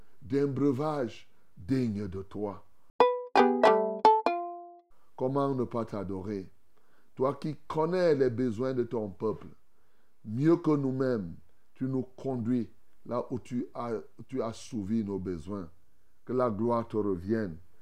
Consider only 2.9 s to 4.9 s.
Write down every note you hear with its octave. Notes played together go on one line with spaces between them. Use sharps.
B4
B3 G4 G#4
G3 A3 E5
A4
F4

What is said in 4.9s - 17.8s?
Comment ne pas t'adorer? Toi qui connais les besoins de ton peuple, mieux que nous-mêmes, tu nous conduis là où tu as, tu souvi nos besoins. Que la gloire te revienne,